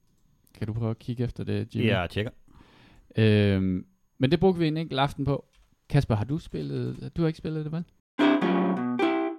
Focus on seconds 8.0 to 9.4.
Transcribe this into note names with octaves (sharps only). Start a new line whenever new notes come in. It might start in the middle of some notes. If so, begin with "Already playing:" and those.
C4 D4 E4 G4 A4 C5
A2 F#3 G3 C#4 F4
B2
E4 G4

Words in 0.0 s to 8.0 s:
Kan du prøve at kigge efter det, Jimmy? Ja, jeg tjekker. Uh, men det brugte vi en enkelt aften på. Kasper, har du spillet? Du har ikke spillet det, vel?